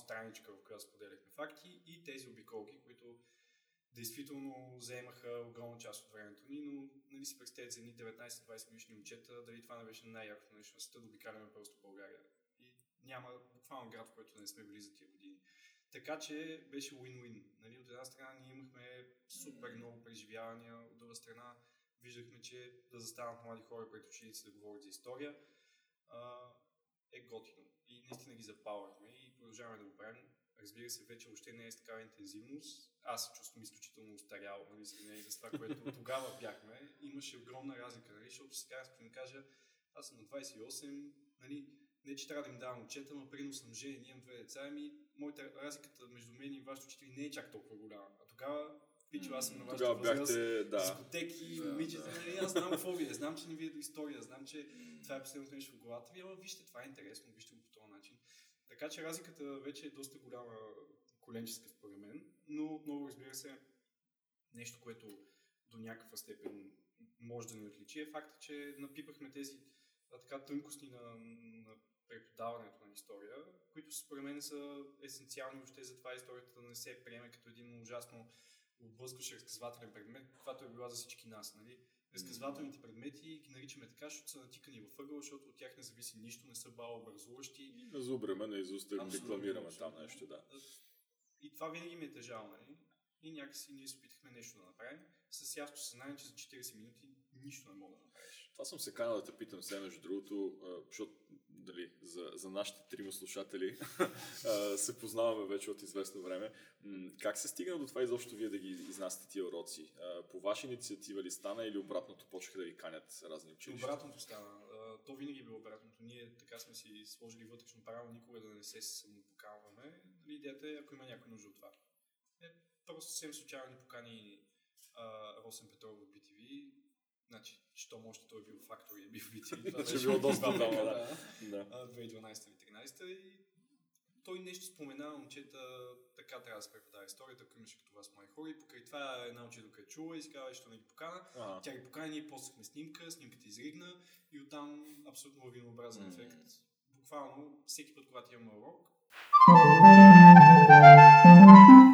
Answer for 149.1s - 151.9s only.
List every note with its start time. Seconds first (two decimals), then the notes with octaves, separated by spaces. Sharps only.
149.33 D6
149.40 C6
149.47 F3 B5
149.54 E3 A5
149.64 D3
149.74 E3
149.83 G3 A5
149.97 G3
150.11 F3
150.35 G5
150.40 D3 A5
150.48 E3
150.57 D3
150.68 D3 G5
150.82 F5
150.97 A5
151.24 F3
151.40 G3
151.47 C6
151.53 B5
151.68 C4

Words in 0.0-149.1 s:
страничка, в която споделяхме факти и тези обиколки, които действително заемаха огромна част от времето ни, но нали си представете за едни 19-20 годишни момчета, дали това не беше най-якото нещо на света, да обикаляме просто България. И няма буквално град, в който не сме били за тия години. Така че беше win-win. Нали, от една страна ние имахме супер много преживявания, от друга страна виждахме, че да застанат млади хора пред ученици да говорят за история а, е готино. И наистина ги запалвахме и продължаваме да го правим. Разбира се, вече въобще не е с такава интензивност. Аз се чувствам изключително устарял, нали, сравнение с това, което тогава бяхме. Имаше огромна разлика, нали, защото сега, ако ми кажа, аз съм на 28, нали, не че трябва да им давам отчета, но прино съм женен, имам две деца, ами моята разликата между мен и вашите учители не е чак толкова голяма. А тогава Пичо, аз съм на вашата възраст, бяхте, да. дискотеки, Да, момичета, да. нали, аз знам какво ви е, знам, че не ви е до история, знам, че това е последното нещо в главата ви, ама вижте, това е интересно, вижте го по този начин. Така че разликата вече е доста голяма коленческа според мен, но отново разбира се, нещо, което до някаква степен може да ни отличи е факта, че напипахме тези а, така тънкости на, на преподаването на история, които според мен са есенциални въобще за това историята да не се приеме като един ужасно отблъскващ разказвателен предмет, каквато е била за всички нас. Нали? Разказвателните предмети ги наричаме така, защото са натикани във ъгъл, защото от тях не зависи нищо, не са балообразуващи. Не зубреме, на изуст да абсолютно. там нещо, да. И това винаги ми е тежало, нали? И някакси ние се опитахме нещо да направим, с ясно съзнание, че за 40 минути нищо не мога да направиш. Това съм се канал да те питам сега, между другото, защото дали, за, за нашите трима слушатели се познаваме вече от известно време. Как се стигна до това изобщо вие да ги изнасяте тия уроци? По ваша инициатива ли стана или обратното почнаха да ви канят разни училища? Обратното стана. То винаги е било обратното. Ние така сме си сложили вътрешно правило никога да не се самопоканваме. Нали, Идеята е, ако има някой нужда от това. Е, просто съвсем случайно ни покани а, Росен Петров в BTV. Значи, щом още той е бил фактор и е бил в BTV. Това Че беше било доста давно, да. Да. а, 2012 или 2013 и той нещо спомена, момчета, така трябва да се преподава историята, ако имаше като вас мои хора. И покрай това една учителка е чула и си казва, що не ги покана. Ага. Тя ги покани, ние постахме снимка, снимката изригна и оттам абсолютно лавинообразен ефект. Буквално всеки път, когато имаме урок